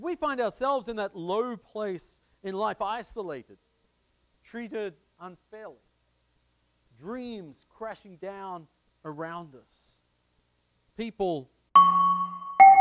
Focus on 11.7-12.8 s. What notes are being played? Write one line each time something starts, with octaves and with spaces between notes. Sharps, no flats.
C#6
G5